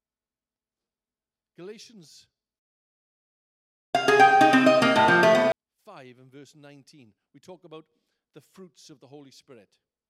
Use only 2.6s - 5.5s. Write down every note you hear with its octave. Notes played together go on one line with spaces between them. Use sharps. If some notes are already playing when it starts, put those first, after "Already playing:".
F5
G#4
G5
D#4
C4
D#5
A#3
A2
F3
A3
B3